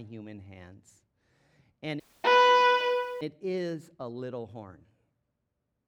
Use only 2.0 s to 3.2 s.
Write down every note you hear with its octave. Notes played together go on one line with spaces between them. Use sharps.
B4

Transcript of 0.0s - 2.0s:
human hands. And